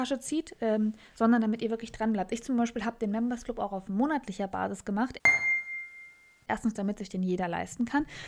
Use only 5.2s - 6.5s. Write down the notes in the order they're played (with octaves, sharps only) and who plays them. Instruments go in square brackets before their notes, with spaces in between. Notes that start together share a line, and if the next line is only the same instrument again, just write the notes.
[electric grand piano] C7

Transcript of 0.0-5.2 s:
Tasche zieht, ähm, sondern damit ihr wirklich dran bleibt. Ich zum Beispiel habe den Members Club auch auf monatlicher Basis gemacht.